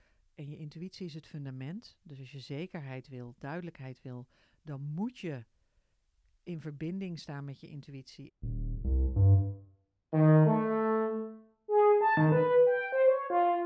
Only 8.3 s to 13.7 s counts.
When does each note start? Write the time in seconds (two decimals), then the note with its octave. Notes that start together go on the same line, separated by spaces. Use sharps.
8.42 D#1
8.84 C2
9.16 G2
10.12 D#3
10.46 A3
11.68 G#4
12.01 A5
12.17 D#3
12.32 B4
12.67 G5
12.92 C5
13.07 C#5
13.30 F4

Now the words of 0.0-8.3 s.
En je intuïtie is het fundament. Dus als je zekerheid wil, duidelijkheid wil, dan moet je in verbinding staan met je intuïtie